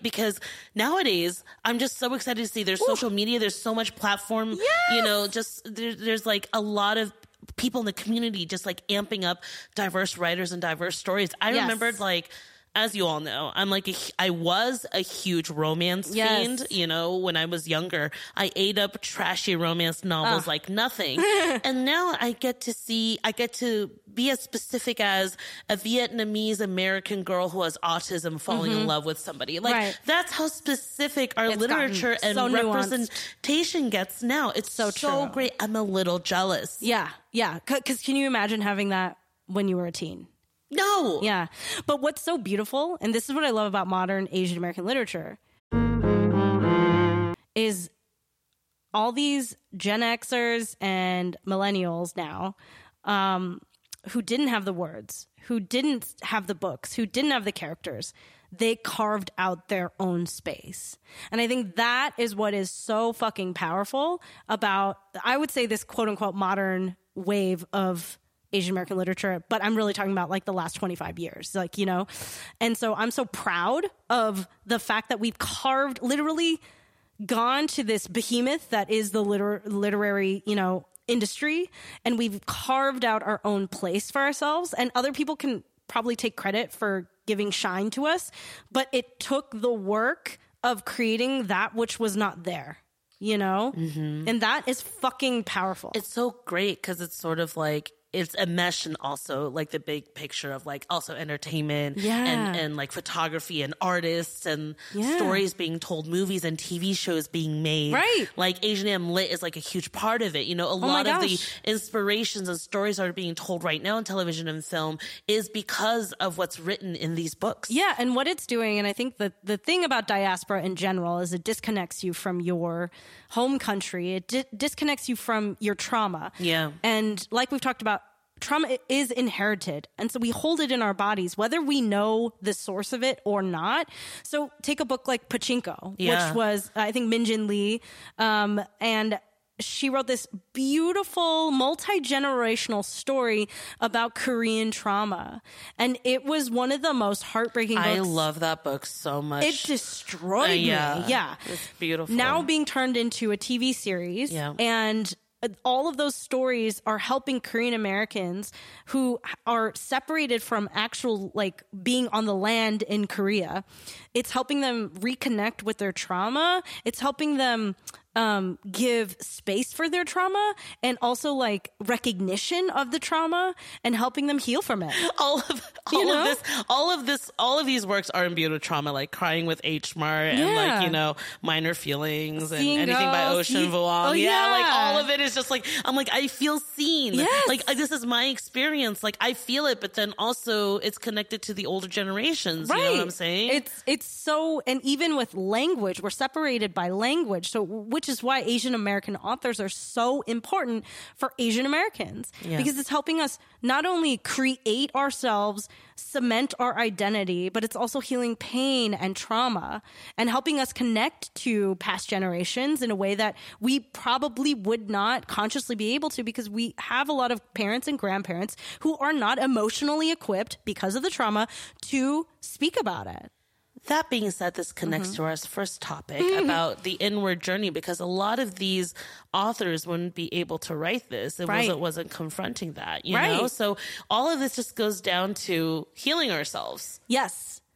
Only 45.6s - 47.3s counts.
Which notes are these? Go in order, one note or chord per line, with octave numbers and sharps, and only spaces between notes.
G#1 A#3
G#2 F3 G#3
G#2 G3
E3 F3 G#3
G#2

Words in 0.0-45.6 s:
Because nowadays, I'm just so excited to see there's social media, there's so much platform, you know, just there, there's like a lot of people in the community just like amping up diverse writers and diverse stories. I Yes. remembered like as you all know, I'm like a, I was a huge romance Yes. fiend. You know, when I was younger, I ate up trashy romance novels like nothing, and now I get to see, I get to be as specific as a Vietnamese American girl who has autism falling in love with somebody. Like Mm-hmm. Right. that's how specific our It's literature and so nuanced. representation gets now. It's so So true. great. I'm a little jealous. Yeah. Yeah. Because can you imagine having that when you were a teen? No. Yeah. But what's so beautiful, and this is what I love about modern Asian American literature,